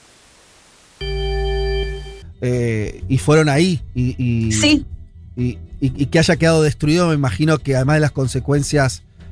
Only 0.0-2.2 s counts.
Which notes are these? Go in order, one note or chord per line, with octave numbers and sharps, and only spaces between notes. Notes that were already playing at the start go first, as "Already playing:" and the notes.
A1 D3 G4 G5